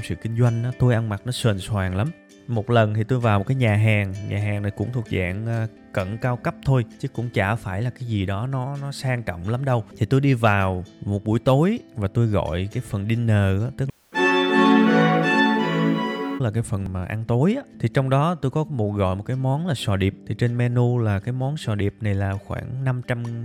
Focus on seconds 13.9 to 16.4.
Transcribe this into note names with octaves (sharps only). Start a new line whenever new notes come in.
F#3 C#4 A5
F#3 A3 C#4 A5
E3 C#4 F#5
F#3 A3 C#4 A5
E3 A3 C#4 B5
F#3 A3 C#4 B5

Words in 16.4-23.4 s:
là cái phần mà ăn tối á. Thì trong đó tôi có một gọi một cái món là sò điệp. Thì trên menu là cái món sò điệp này là khoảng 500